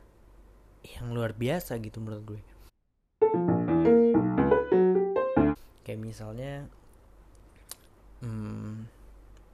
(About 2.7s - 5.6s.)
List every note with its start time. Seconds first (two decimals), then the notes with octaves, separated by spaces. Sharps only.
3.21 A4
3.34 F3
3.48 A#1
3.68 E2
3.85 A#3
4.14 B1
4.38 C#2
4.51 B4
4.72 F#3
4.95 G4
5.16 C5
5.37 D2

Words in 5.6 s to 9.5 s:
Kayak misalnya hmm,